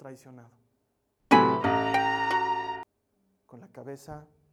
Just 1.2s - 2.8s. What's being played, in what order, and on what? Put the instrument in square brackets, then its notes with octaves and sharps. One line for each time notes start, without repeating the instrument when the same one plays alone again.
[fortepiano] A2 C3 F#3 [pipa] E3 G#5 B5
[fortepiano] A1 [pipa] D#5 [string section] A#5
[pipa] G5
F#4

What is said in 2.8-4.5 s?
Con la cabeza